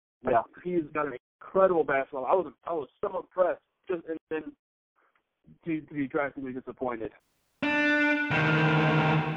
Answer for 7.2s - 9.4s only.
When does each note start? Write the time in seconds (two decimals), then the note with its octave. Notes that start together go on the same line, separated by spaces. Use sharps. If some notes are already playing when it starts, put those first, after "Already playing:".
7.63 D4
8.31 D2 D#3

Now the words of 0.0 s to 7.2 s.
Like, Yeah. he's got an incredible basketball. I was I was so impressed. Just and then to to be drastically disappointed.